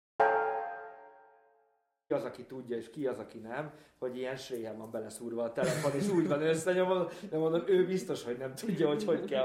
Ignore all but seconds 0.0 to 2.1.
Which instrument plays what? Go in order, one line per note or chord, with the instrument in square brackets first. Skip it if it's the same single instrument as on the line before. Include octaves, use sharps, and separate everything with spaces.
[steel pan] A4 C#5 F5 G5 G#5 A#5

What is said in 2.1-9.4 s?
az, aki tudja, és ki az, aki nem, hogy ilyen sréhen van bele beleszúrva a telefon, és úgy van összenyomva, de mondom, ő biztos, hogy nem tudja, hogy hogy kell